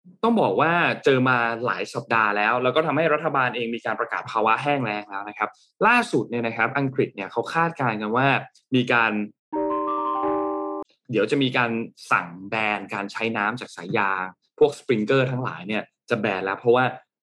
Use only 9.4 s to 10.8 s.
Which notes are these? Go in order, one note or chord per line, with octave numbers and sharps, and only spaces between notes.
D#4 G4 D5 A#5
C6
D6
A#5
C6
G5
D#4 G4 D5 G#5